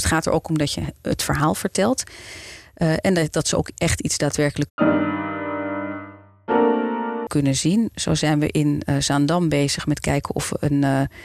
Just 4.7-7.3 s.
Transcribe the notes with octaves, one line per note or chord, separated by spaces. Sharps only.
G2 D#3 D#4 D5 D#6 F6
A3 A#3 C4 D4 F#4 A#4